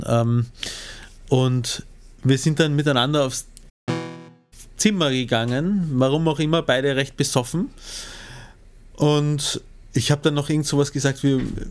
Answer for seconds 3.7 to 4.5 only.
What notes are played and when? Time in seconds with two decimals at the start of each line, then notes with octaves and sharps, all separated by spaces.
3.88 B2 E3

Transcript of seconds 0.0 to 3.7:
Ähm, und wir sind dann miteinander aufs